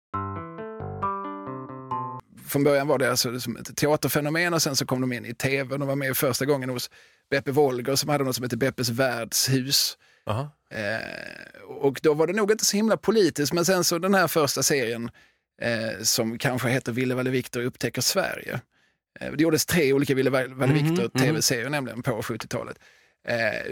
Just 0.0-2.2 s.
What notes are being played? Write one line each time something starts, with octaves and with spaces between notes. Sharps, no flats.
G2 C6 E6
E3
A3
G1
G3 B5 D6
D4
C3
C3
B2 A5 C6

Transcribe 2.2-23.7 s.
från början var det alltså som ett teaterfenomen och sen så kom de in i tv. De var med första gången hos Beppe Wolger som hade något som heter Beppes värdshus. Eh, och då var det nog inte så himla politiskt, men sen så den här första serien eh, som kanske heter Ville Valle Viktor upptäcker Sverige. Eh, det gjordes tre olika Ville Valle Viktor tv-serier nämligen på 70-talet. Eh,